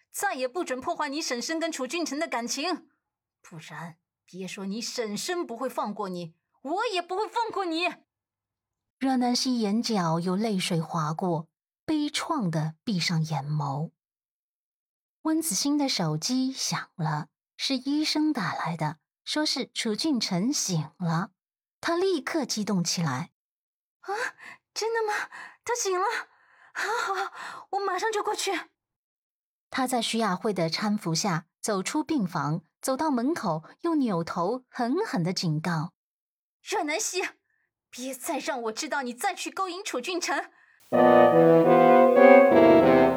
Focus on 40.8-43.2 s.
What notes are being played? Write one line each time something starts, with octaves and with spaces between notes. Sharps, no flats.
A#2 F3 B3 D5 D#5
E3
B3 F4 G4 B4 C5
B3 C4 G4 C5 C#5
D2 G2 B2 A#3 E4
E2 C3